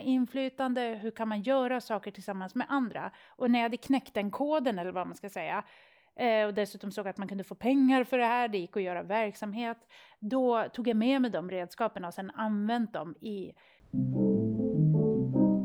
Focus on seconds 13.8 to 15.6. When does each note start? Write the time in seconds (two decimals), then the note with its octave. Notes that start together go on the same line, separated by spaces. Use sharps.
13.93 C3
14.13 G3 C4 D#4 A4
14.34 A2
14.53 A3 C4
14.73 D#3
14.94 A3 D4 F#4
15.14 C3
15.33 G3 C4 D#4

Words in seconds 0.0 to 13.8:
inflytande, hur kan man göra saker tillsammans med andra. Och när jag hade knäckt den koden, eller vad man ska säga, eh, och dessutom såg att man kunde få pengar för det här, det gick att göra verksamhet, då tog jag med mig de redskapen och sen använt dem i